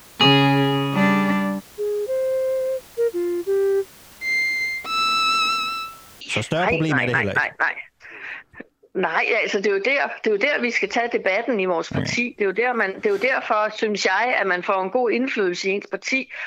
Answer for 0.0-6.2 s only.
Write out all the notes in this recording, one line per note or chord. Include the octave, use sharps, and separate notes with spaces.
C#3 G#4
G3 D4
G#4
C5
A#4
F4
G4
C7
E6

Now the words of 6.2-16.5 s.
Så større nej, problem er nej, det nej, heller ikke. Nej, nej. Nej, altså det er, jo der, det er jo der, vi skal tage debatten i vores parti. Det, er jo der, man, det er jo derfor, synes jeg, at man får en god indflydelse i ens parti.